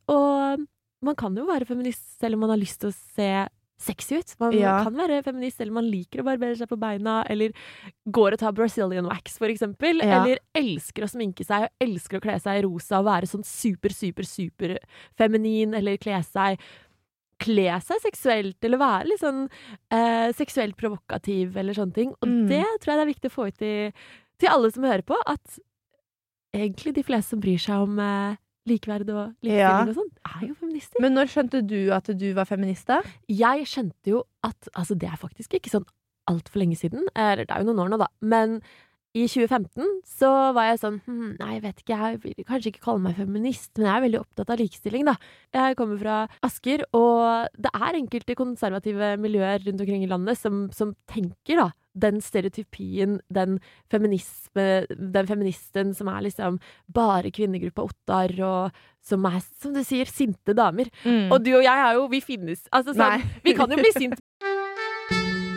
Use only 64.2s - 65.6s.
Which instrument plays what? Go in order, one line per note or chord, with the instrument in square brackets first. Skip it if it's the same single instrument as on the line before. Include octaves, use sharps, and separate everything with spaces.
[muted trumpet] G4
A4
[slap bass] F#3 [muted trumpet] A4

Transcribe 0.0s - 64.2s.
Og man kan jo være feminist selv om man har lyst til å se sexy ut. Man Ja. kan være feminist eller man liker å barbere seg på beina, eller går og tar Brazilian wax, for eksempel. Ja. Eller elsker å sminke seg, og elsker å kle seg i rosa og være sånn super, super, super feminin, eller kle seg Kle seg seksuelt, eller være litt sånn eh, seksuelt provokativ, eller sånne ting. Og Mm. det tror jeg det er viktig å få ut til, til alle som hører på, at egentlig de fleste som bryr seg om eh, likeverd og likestilling Ja. og sånn, er jo feminister. Men når skjønte du at du var feminist, da? Jeg skjønte jo at Altså, det er faktisk ikke sånn altfor lenge siden. Eller det er jo noen år nå, da. Men i 2015 så var jeg sånn hm, Nei, jeg vet ikke, jeg vil kanskje ikke kalle meg feminist, men jeg er veldig opptatt av likestilling, da. Jeg kommer fra Asker, og det er enkelte konservative miljøer rundt omkring i landet som, som tenker, da, den stereotypien, den den feministen som er liksom bare kvinnegruppa Ottar, og som er, som du sier, sinte damer. Mm. Og du og jeg er jo, vi finnes Altså sånn, vi kan jo bli sint